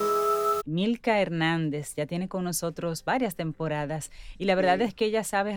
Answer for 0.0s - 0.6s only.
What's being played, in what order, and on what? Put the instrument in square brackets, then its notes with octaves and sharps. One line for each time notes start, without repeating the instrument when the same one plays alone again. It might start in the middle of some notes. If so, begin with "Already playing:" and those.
Already playing: [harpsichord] E3 G#3 [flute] E6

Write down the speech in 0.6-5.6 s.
Milka Hernández ya tiene con nosotros varias temporadas y la verdad es que ella sabe